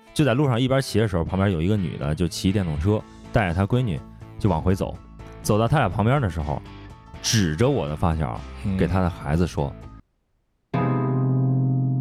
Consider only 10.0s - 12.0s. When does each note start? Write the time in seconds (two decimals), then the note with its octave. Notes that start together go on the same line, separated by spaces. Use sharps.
10.73 C3 F3 G#3 B3 C4 D#4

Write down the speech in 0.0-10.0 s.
就在路上一边骑的时候，旁边有一个女的就骑电动车，带着她闺女就往回走。走到他俩旁边的时候，指着我的发小嗯给他的孩子说